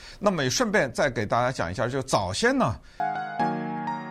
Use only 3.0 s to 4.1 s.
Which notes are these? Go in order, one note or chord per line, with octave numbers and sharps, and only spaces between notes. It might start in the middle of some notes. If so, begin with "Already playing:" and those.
Already playing: D#3 G#3 F5 F#5 G#5
F#5
D#3 F#3 A#3 G#5
A#5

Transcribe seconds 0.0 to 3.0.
那么也顺便再给大家讲一下，就早先呢，